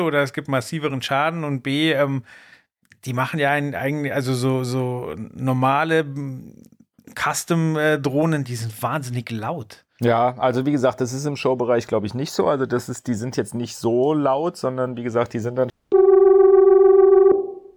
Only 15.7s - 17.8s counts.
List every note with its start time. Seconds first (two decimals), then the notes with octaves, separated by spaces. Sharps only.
15.92 F#4 G4